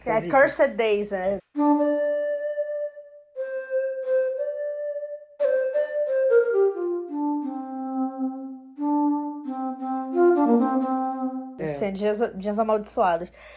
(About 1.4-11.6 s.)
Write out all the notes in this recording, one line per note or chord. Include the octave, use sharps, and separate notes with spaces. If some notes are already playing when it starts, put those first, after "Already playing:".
D4
D5
C5
C5
D5
D5
C5
D5
C5
A#4
A#4
G4
F4
D4
C4
D4
C4
C4
F4
D4
A#3
C4
C4